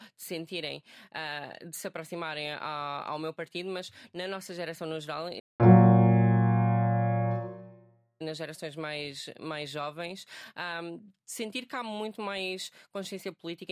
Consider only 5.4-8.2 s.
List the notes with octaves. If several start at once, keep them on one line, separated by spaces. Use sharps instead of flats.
A#2 F#3